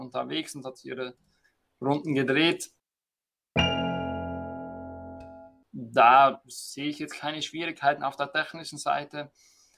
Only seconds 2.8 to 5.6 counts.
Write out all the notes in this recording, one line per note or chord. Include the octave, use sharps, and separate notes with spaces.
F1 E5 G#5 F6 D7 F7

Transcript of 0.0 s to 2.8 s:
unterwegs und hat ihre Runden gedreht.